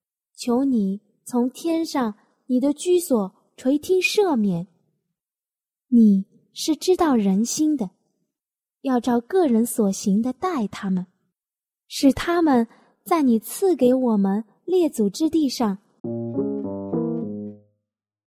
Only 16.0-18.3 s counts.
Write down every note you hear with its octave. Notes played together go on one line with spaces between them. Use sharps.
A#2
G#3 C#4
G2
E3 A#3 E4 A#4
G#2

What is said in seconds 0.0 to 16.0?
求你从天上你的居所垂听赦免。你是知道人心的，要照个人所行的待他们，使他们在你赐给我们列祖之地上。